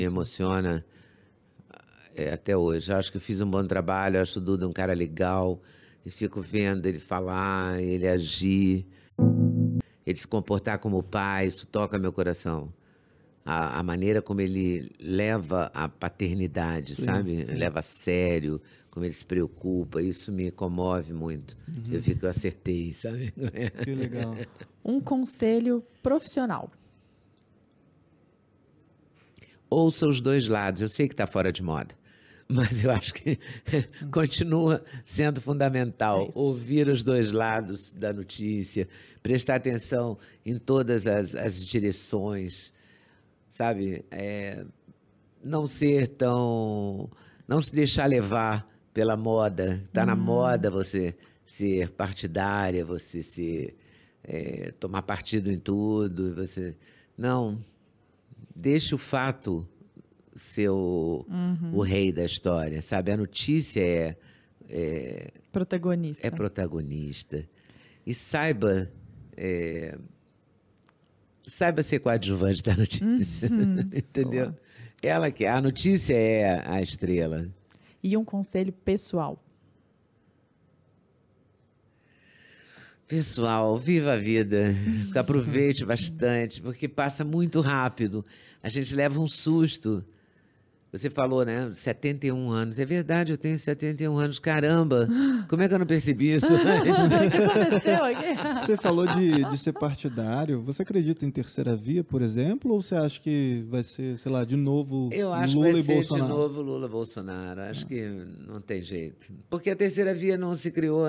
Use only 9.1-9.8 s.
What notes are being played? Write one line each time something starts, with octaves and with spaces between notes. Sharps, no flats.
A2 E3 B3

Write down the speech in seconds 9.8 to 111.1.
ele se comportar como pai, isso toca meu coração. A, a maneira como ele leva a paternidade, sabe? Leva a sério, como ele se preocupa, isso me comove muito. Eu vi que eu acertei, sabe? Que legal. Um conselho profissional. Ouça os dois lados. Eu sei que está fora de moda, mas eu acho que continua sendo fundamental É ouvir os dois lados da notícia, prestar atenção em todas as, as direções, sabe? É, não ser tão. não se deixar levar pela moda. Está na moda você ser partidária, você ser. é, tomar partido em tudo. Você. Não. Deixe o fato ser o, o rei da história, sabe? A notícia é, é, Protagonista. é protagonista. E saiba. é, saiba ser coadjuvante da notícia. Entendeu? Ela que. A notícia é a estrela. E um conselho pessoal. Pessoal, viva a vida. Aproveite bastante, porque passa muito rápido. A gente leva um susto. Você falou, né? 71 anos. É verdade, eu tenho 71 anos. Caramba! Como é que eu não percebi isso? O que aconteceu aqui? Você falou de, de ser partidário. Você acredita em terceira via, por exemplo? Ou você acha que vai ser, sei lá, de novo Eu acho Lula que vai e ser Bolsonaro? de novo Lula Bolsonaro. Acho que não tem jeito. Porque a terceira via não se criou.